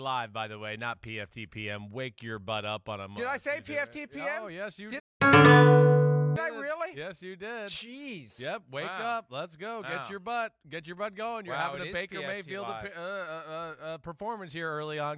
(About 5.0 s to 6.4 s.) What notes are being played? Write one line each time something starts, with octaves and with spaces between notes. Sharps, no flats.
C#4
D3
B3